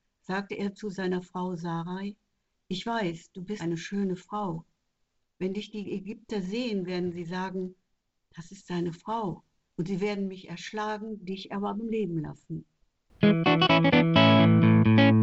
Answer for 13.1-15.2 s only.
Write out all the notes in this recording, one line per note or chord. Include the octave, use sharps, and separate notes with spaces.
E3 G#3
E3 D4 F#4
F#4
E3 C#4 E4
C#4
E3 B3 D4
A2 C#4 E4
E3
A2
A2
C#4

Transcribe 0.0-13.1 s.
sagte er zu seiner Frau Sarai, ich weiß, du bist eine schöne Frau. Wenn dich die Ägypter sehen, werden sie sagen, das ist seine Frau und sie werden mich erschlagen, dich aber am Leben lassen.